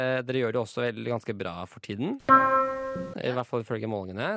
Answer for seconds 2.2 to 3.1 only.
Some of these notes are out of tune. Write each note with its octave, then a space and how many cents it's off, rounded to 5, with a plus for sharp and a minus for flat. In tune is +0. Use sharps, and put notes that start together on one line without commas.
C4 +25